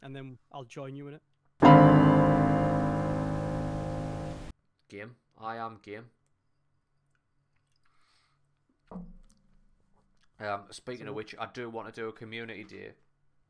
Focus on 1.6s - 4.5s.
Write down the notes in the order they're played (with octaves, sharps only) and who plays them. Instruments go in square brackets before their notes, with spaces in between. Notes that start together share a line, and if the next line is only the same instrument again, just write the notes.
[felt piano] G#1 D3 C4 F5 B5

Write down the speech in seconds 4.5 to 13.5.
Game. I am game. Um, speaking of which, I do want to do a community day